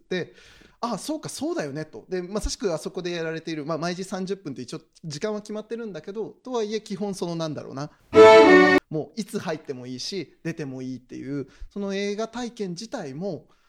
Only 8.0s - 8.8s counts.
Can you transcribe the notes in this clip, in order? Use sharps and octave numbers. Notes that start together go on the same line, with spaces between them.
E4 A4
F#3 D4 F#4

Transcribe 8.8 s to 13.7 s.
もういつ入ってもいいし出てもいいっていうその映画体験自体も